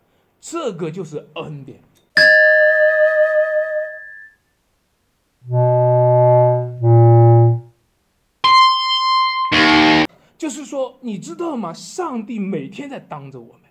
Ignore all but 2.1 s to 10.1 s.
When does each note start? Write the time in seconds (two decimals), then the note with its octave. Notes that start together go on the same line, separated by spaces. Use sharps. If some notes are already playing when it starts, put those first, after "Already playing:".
2.17 D#5 G#6 A6
5.44 B2
6.80 A#2
8.44 C6
9.52 D#2